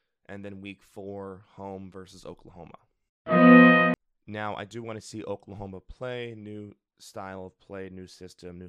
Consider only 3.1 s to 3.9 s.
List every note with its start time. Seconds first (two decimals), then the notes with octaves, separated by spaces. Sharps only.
3.29 F3 B3 D#5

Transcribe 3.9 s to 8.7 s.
Now, I do want to see Oklahoma play, new style of play, new system, new